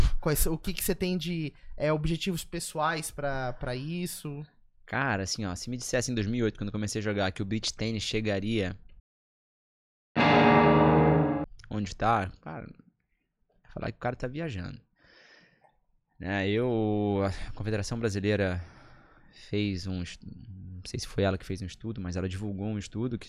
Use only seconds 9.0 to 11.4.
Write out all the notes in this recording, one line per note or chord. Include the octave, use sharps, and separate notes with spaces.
D#2 D3 A#3 G#4 A#4